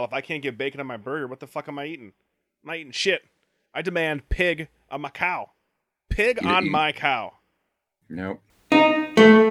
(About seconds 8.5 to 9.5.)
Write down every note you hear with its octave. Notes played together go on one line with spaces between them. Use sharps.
D#4
A3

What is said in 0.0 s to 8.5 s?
If I can't get bacon on my burger, what the fuck am I eating? I'm not eating shit. I demand pig on my cow. Pig You- on you- my cow. Nope.